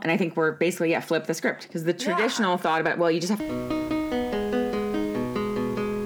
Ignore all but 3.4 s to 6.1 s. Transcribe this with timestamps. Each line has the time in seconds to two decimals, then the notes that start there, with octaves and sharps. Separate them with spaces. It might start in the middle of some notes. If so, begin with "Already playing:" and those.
Already playing: D#4
3.49 B2
3.70 D#4
3.91 D#4
4.12 B3
4.32 G#3
4.53 B3
4.73 G#3
4.94 D#4
5.15 B2
5.36 G#3
5.56 B2
5.77 G#3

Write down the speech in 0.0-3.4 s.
and I think we're basically yeah flip the script because the traditional thought about well you just have